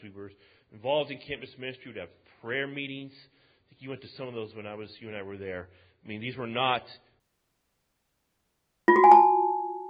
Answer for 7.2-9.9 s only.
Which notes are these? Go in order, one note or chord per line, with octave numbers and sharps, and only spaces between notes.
F4
F#4
G#5
A5